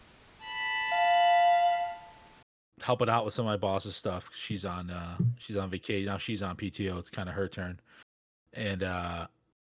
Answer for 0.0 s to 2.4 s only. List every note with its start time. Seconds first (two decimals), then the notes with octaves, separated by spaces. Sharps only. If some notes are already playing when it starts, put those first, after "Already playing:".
0.44 A5 B5
0.92 F5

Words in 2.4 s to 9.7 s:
helping out with some of my boss's stuff. She's on uh, she's on vacation now. She's on PTO. It's kind of her turn, and uh,